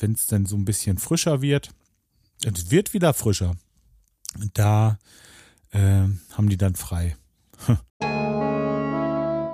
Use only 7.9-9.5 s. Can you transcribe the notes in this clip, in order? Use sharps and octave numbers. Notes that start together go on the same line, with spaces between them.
D2 G#3 G#5
C#4
E4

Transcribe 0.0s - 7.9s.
wenn es dann so ein bisschen frischer wird, es wird wieder frischer, da äh, haben die dann frei.